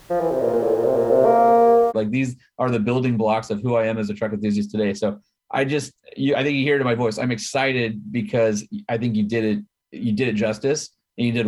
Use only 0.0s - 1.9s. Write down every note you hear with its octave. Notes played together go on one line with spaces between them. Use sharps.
F3
E3
C3
A#2
A#2
A2
A#2
C3
A#2
C3
A#3